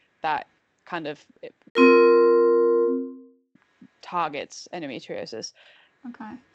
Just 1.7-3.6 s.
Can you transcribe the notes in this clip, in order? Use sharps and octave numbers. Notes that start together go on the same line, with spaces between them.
C4 F4 A#4